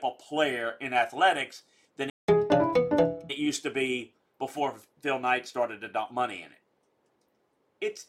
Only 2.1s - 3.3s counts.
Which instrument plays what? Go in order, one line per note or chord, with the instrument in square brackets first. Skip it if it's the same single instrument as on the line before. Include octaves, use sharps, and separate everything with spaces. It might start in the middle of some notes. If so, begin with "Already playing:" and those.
[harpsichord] G#3 [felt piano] G#4
[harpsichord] C#3 [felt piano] D4
[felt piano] E4
[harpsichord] B3
[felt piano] D4
[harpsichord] E3